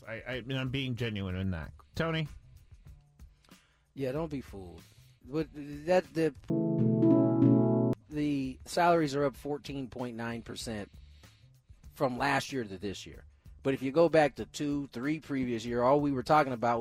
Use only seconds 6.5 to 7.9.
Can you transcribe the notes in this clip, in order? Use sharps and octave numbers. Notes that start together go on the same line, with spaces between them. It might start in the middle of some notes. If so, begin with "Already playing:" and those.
Already playing: C#3 E3 A3
B2 A3
E4
C#4
B2 A3 C#4